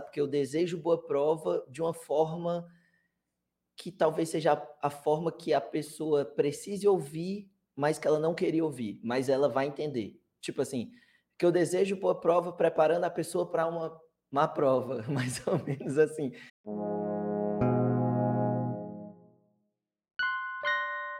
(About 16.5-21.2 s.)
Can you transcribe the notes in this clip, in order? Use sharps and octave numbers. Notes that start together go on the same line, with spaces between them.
G#2 F3 G#3
B2
C6 F#6
D5 C6 F#6 A#6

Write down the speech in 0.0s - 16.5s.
porque eu desejo boa prova de uma forma que talvez seja a, a, forma que a pessoa precise ouvir, mas que ela não queria ouvir, mas ela vai entender. Tipo assim, que eu desejo boa prova preparando a pessoa para uma má prova, mais ou menos assim.